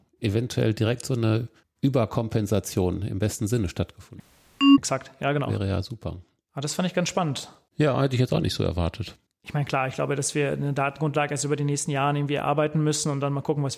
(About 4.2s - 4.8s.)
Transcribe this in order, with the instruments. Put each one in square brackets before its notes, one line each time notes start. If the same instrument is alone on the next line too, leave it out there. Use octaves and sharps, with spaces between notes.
[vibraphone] C#4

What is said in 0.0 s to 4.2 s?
eventuell direkt so eine Überkompensation im besten Sinne stattgefunden.